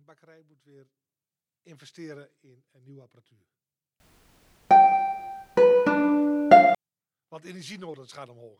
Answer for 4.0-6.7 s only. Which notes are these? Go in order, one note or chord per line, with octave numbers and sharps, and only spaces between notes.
G5
B4
D4
F5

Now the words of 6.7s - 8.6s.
Want energienodig gaat omhoog.